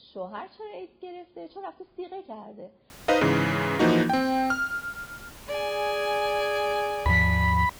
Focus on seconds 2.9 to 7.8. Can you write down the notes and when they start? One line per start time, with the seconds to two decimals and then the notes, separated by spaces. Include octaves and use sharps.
3.08 D#4 B4 C5 D#5 F5
3.21 G#2 C#3 E3
3.79 E3 F3 A#3 D#4 F#4
4.09 C4 G5
4.50 F6
5.47 G#4 D5 G#5
7.06 D#2 G#2 F3 B5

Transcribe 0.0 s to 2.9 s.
شوهر چرا عید گرفته؟ چرا رفته سیغه کرده؟